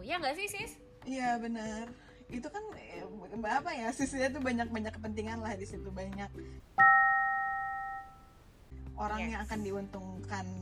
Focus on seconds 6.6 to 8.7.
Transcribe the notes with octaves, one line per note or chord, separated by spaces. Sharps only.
G5 E6 A#6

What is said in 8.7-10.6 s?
orang Yes. yang akan diuntungkan